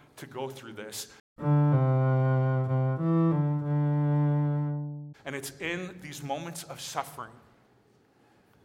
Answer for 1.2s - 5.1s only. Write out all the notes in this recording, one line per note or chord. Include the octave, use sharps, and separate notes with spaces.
D3
C3
C3
E3
D3
D3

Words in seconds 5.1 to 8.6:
And it's in these moments of suffering